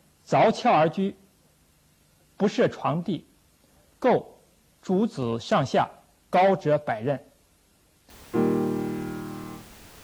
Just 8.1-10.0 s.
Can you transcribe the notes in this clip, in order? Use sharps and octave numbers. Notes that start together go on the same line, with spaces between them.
A#2 D#3 G3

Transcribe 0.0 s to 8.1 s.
凿峭而居，不设床地，构竹子上下，高者百仞。